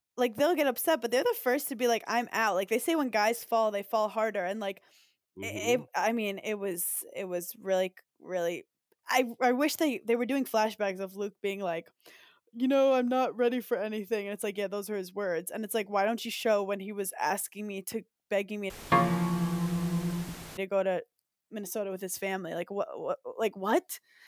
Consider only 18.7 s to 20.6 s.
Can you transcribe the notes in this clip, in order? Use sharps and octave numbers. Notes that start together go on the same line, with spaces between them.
C#3 E3 F3 A#3 F4 C#6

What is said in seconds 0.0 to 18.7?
like they'll get upset, but they're the first to be like, "I'm out." Like they say, when guys fall, they fall harder, and like, it, Mhm. it- I mean, it was, it was really, really. I, I wish they they were doing flashbacks of Luke being like, you know, I'm not ready for anything, and it's like, yeah, those are his words, and it's like, why don't you show when he was asking me to, begging me